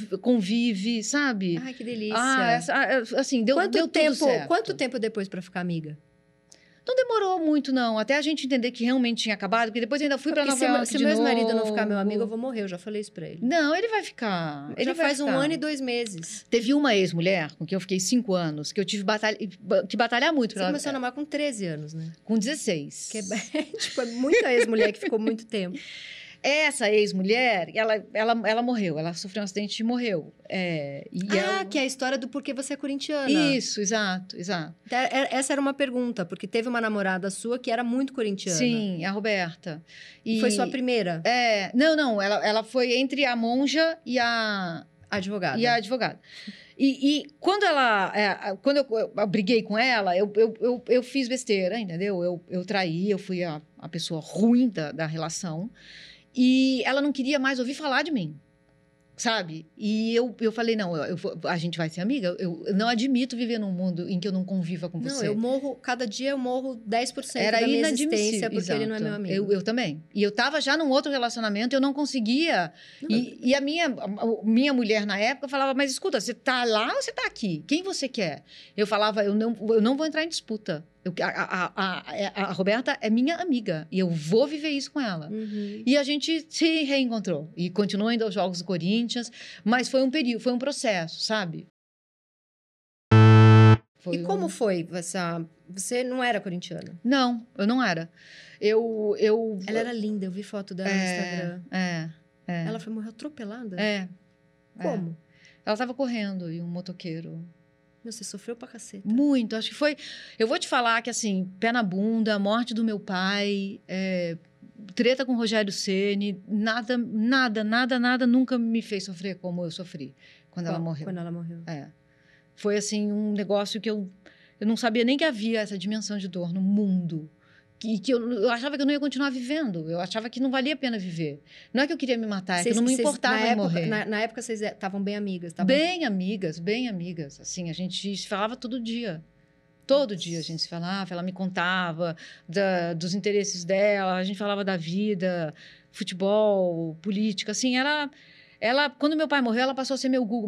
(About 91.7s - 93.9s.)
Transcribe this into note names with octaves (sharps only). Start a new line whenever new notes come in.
A2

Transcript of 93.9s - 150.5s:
Foi E como um... foi essa... Você não era corintiana. Não, eu não era. Eu. eu Ela era linda, eu vi foto dela no Instagram. É, é. Ela foi morreu atropelada? É. Como? Ela estava correndo e um motoqueiro. Meu, você sofreu pra caceta. Muito, acho que foi. Eu vou te falar que, assim, pé na bunda, morte do meu pai, é, treta com Rogério Ceni, nada, nada, nada, nada nunca me fez sofrer como eu sofri quando ela Qual- morreu. Quando ela morreu. É. Foi, assim, um negócio que eu, eu não sabia nem que havia essa dimensão de dor no mundo. Que, que eu, eu achava que eu não ia continuar vivendo. Eu achava que não valia a pena viver. Não é que eu queria me matar, é que eu não me importava na época, morrer. Na, na época vocês estavam bem amigas, estavam Bem amigas, bem amigas. Assim, a gente se falava todo dia. Todo dia a gente se falava, ela me contava da- dos interesses dela, a gente falava da vida, futebol, política, assim, ela, ela, quando meu pai morreu, ela passou a ser meu Google.